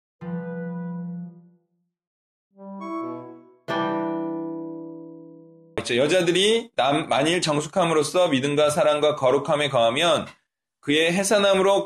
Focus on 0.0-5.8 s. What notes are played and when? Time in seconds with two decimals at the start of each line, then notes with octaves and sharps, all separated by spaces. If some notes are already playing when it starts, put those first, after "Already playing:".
0.21 F3 G3 B4
2.54 G3
2.81 E4 C#6
3.01 B2
3.68 E3 G3 D4 G5